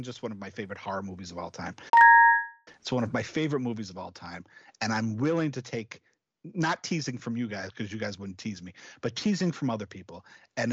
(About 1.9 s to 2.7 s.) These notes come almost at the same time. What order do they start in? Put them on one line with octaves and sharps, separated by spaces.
A#5 A#6 G#6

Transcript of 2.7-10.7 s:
It's one of my favorite movies of all time, and I'm willing to take not teasing from you guys because you guys wouldn't tease me, but teasing from other people. And